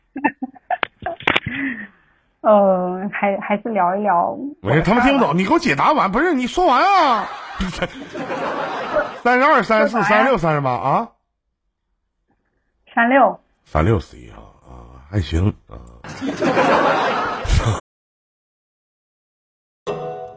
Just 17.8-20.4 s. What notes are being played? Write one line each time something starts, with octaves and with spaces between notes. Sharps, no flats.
D#3 G#3 D4 B4 E5 F#5